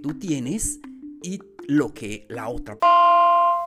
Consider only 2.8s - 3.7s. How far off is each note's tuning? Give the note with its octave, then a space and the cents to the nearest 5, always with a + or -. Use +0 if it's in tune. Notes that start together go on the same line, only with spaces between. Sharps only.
F5 -30 C6 +0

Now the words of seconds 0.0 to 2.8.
tú tienes y lo que la otra